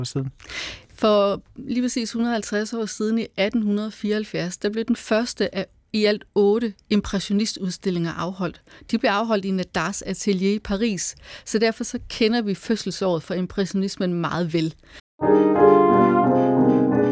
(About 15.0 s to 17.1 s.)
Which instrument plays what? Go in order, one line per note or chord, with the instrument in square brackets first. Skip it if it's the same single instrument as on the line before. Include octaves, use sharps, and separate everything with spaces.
[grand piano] D#3 G3 D4 G#4 [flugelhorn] D#4
[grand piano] D3 G3 D4 G#4 [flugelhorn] F4
[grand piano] B2 G3 B3 D4
[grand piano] C3 F3 C4 [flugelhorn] G#3
[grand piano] C3 D#3 G3 B3
B2 G#3 B3 D4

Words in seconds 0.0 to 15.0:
år siden? For lige præcis 150 år siden i 1874, der blev den første af i alt otte impressionistudstillinger afholdt. De blev afholdt i Nadars atelier i Paris, så derfor så kender vi fødselsåret for impressionismen meget vel.